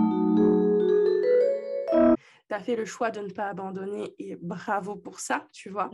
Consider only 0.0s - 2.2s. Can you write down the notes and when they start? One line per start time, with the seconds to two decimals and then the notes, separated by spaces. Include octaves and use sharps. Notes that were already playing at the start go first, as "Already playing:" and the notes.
Already playing: F#3 A3 D#4
0.11 F#4
0.37 G#4
0.80 F#4
0.89 G#4
1.06 A4
1.23 B4
1.41 C#5
1.88 E5
1.92 B3 E4 D#5